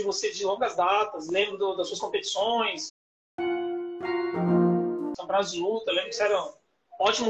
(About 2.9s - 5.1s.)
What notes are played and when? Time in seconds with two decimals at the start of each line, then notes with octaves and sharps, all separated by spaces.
3.38 F4 F#5
4.01 F4 F#4 F5 A#5
4.34 F3 D#4 G4 A#4
4.48 A#3 F4
4.99 D4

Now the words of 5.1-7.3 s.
campeonatos de luta, lembro que você era um ótimo